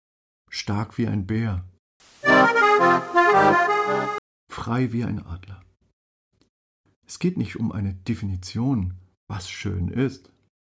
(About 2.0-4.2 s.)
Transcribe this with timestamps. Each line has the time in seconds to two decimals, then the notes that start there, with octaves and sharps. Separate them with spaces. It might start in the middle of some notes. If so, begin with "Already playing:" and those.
2.25 C3 D#3 G3 C4 D5
2.43 A#4
2.55 A#4
2.61 G#4
2.79 C3 F3 C4 F4
3.14 F4
3.27 G#4
3.32 G#2 D#3 G3 G4
3.50 F4
3.68 G#4
3.86 C3 G3 D4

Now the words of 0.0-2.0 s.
stark wie ein Bär,